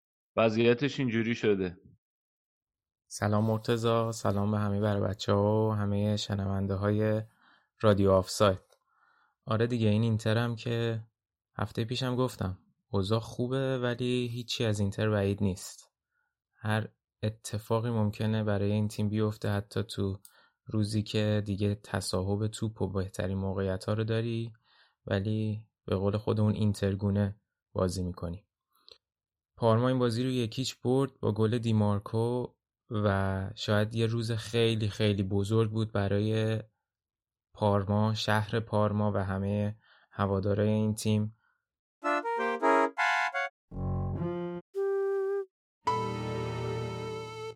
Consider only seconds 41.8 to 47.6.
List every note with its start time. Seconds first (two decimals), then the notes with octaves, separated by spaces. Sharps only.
42.04 D4 F4 E5 E6
42.24 A#4
42.39 A#3 G4 C5 G5
42.62 C#4 E4 G#4 A#4
42.98 F5 F#5 G#5 A5 B5 C6
43.34 C#5 F5 F#5
43.73 F#1
44.16 F3
44.75 G4
45.87 E2 A#2 G3 D#4 A4 B5